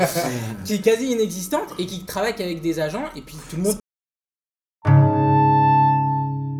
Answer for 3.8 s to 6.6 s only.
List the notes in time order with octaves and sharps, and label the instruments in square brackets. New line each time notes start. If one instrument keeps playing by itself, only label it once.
[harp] G#2 C#3 [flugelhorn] A5